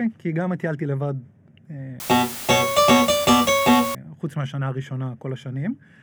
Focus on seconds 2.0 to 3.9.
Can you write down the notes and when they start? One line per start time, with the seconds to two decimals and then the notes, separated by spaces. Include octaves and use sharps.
2.10 B2
2.49 B2 C#5
2.77 D5
2.88 B2 C#5
3.08 D5
3.27 B2 D5
3.47 C#5
3.66 B2